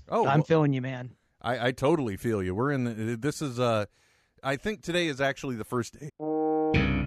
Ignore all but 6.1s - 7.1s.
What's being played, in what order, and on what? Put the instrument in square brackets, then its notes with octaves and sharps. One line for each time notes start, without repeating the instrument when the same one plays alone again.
[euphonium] D#3
[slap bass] C2 G2 C#3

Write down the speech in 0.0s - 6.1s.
Oh, I'm well- feeling you, man. I, I totally feel you. We're in the, this is uh I think today is actually the first